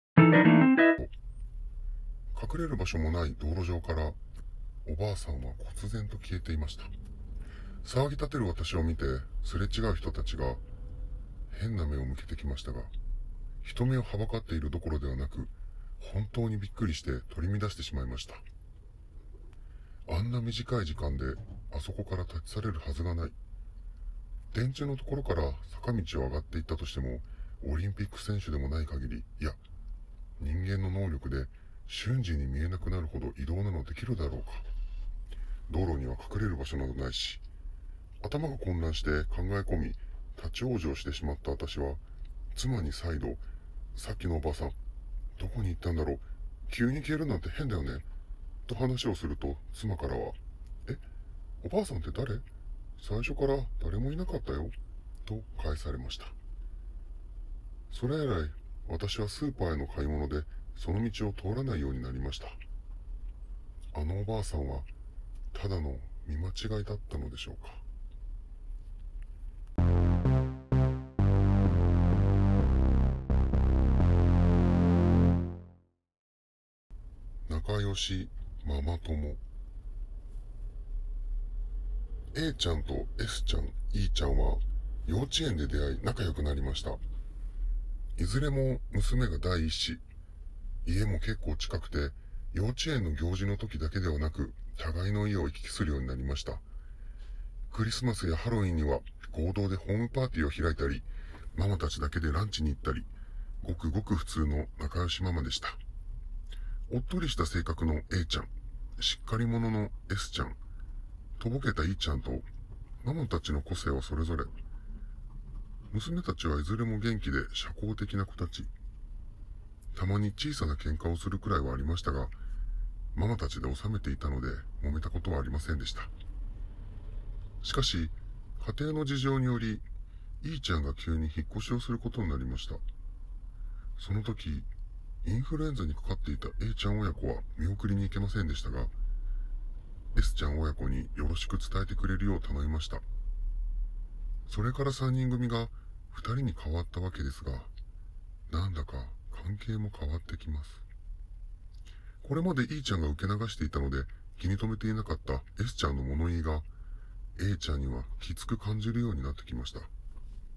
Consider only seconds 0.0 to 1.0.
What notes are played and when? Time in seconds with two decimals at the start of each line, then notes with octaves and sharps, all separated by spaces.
0.17 E3 D#4 A4
0.32 F3 D4 D#4 A#4 B4 D5
0.45 E3 A3 A#3 D4 D#4
0.61 C4
0.77 E4 B4 D#5 E5